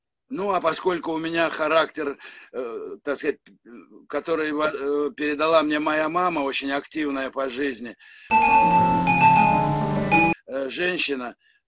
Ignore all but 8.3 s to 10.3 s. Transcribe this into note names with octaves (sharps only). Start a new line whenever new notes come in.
A#3 A5
G#5
C#4 A5
F3
A5
C3
F3
C#3 G#5
C#3 A5
G#3 G#5
D3
D3
G3
G3
E3 G#5